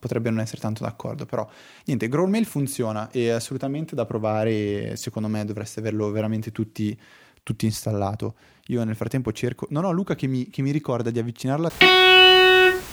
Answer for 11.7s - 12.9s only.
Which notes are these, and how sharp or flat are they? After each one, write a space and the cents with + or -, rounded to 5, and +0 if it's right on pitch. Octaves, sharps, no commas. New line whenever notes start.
F#4 +5